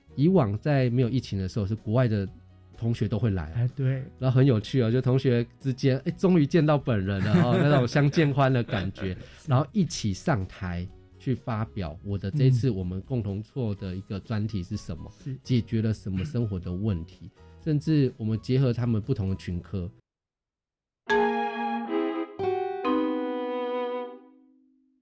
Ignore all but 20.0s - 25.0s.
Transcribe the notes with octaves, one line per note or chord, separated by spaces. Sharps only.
A#3 G#4 G#5 A5
C4 E4 G#4
F#4 G4
B3 C4 D#4 C6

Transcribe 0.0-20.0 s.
以往在没有疫情的时候，是国外的同学都会来，哎，对，然后很有趣哦，就同学之间，哎，终于见到本人了哦，那种相见欢的感觉，然后一起上台去发表我的这次我们共同做的一个专题是什么，解决了什么生活的问题，甚至我们结合他们不同的群科，